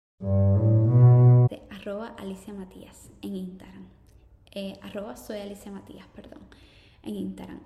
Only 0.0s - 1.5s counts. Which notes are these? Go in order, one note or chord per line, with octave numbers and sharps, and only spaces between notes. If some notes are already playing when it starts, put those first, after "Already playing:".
G2
A2
B2